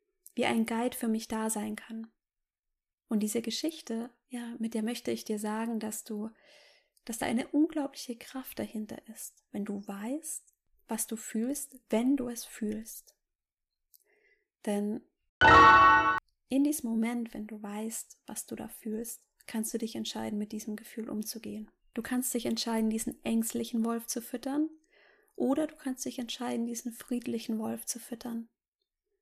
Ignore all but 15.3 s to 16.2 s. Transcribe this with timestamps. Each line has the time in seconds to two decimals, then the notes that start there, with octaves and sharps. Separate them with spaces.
15.41 F#6
15.44 A5
15.48 A#6
15.51 E6
15.54 C#6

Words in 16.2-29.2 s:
in diesem Moment, wenn du weißt, was du da fühlst, kannst du dich entscheiden, mit diesem Gefühl umzugehen. Du kannst dich entscheiden, diesen ängstlichen Wolf zu füttern, oder du kannst dich entscheiden, diesen friedlichen Wolf zu füttern.